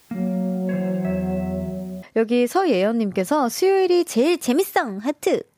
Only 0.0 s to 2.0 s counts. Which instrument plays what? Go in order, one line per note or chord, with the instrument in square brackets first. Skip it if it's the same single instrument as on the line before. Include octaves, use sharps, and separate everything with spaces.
[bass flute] F#3 [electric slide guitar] A#3
[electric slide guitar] E3 C5 C#5
E2 E5